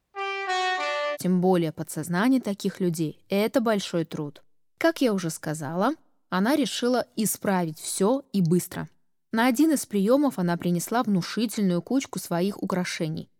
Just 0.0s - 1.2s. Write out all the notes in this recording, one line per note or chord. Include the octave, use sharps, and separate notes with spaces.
G4
F#4
D4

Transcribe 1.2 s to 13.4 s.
тем более подсознание таких людей– это большой труд. Как я уже сказала, она решила исправить все и быстро– на один из приемов она принесла внушительную кучку своих украшений,